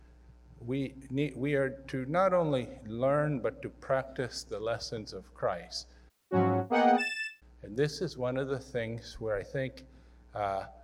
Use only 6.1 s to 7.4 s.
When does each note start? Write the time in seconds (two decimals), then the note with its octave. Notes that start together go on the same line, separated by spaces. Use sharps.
6.31 G#2 F3 F#3 C#4 F#4
6.70 A#3 B3 G#4 D#5 F#5 G5
6.97 A6 E7